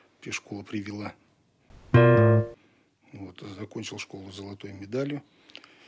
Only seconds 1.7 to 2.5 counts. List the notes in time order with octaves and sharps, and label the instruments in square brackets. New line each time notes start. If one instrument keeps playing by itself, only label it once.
[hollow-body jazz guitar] B2 [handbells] F4 A#4 D5
[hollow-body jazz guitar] A2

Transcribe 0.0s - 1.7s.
школа привела.